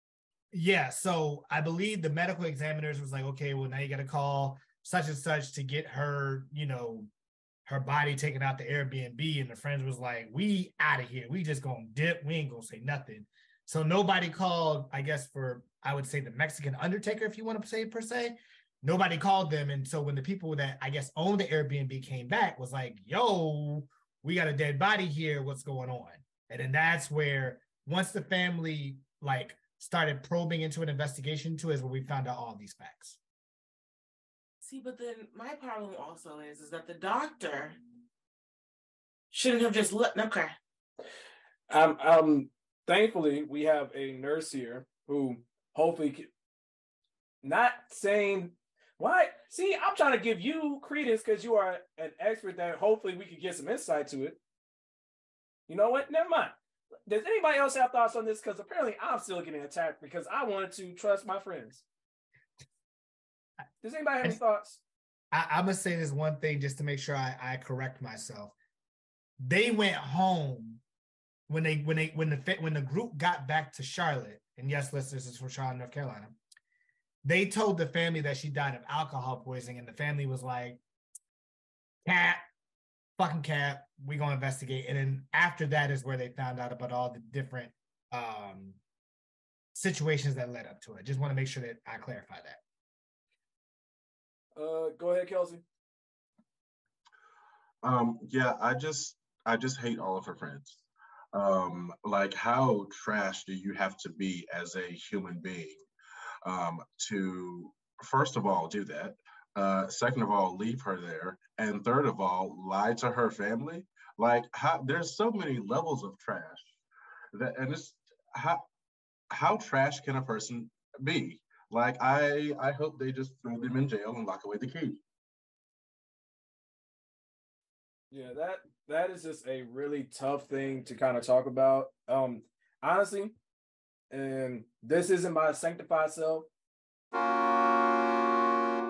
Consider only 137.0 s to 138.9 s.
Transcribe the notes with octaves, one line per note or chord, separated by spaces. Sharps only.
A#3 C#4 F4 F#4 A#4